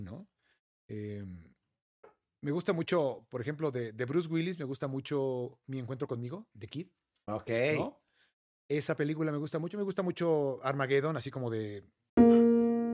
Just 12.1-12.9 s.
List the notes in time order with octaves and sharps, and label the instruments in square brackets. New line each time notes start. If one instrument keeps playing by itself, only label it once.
[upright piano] A#3